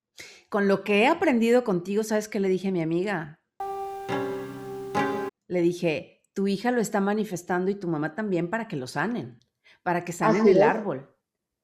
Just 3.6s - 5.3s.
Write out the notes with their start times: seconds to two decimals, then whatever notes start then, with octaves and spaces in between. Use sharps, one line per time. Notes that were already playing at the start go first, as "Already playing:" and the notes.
Already playing: G4
4.09 C3 G3 C#4
4.95 G#3 C#4 G4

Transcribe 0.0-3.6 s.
Con lo que he aprendido contigo, ¿sabes qué le dije a mi amiga?